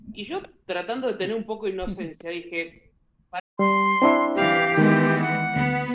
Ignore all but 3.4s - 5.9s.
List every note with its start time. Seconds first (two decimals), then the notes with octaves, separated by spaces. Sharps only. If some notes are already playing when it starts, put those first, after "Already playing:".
3.59 G3 C6
4.02 C4 D4 E4
4.35 E3 G4 F5
4.77 D#3 E3 G#3 B3
5.21 F#5
5.56 D2 B3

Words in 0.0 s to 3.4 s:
Y yo tratando de tener un poco de inocencia, dije,